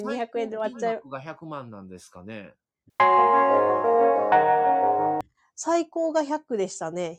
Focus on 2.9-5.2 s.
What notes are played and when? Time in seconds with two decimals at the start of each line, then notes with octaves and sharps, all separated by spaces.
3.00 F#3 G#5 C6
3.17 A#3
3.33 C#4
3.50 G#2
3.65 F#3
3.83 A#3
3.99 C#4
4.15 G#2
4.32 D#3 F#5 A#5
4.49 A#3
4.65 C#4
4.82 G#2
4.97 D#3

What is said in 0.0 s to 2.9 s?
200円で終わっちゃう。最高が100万なんですかね。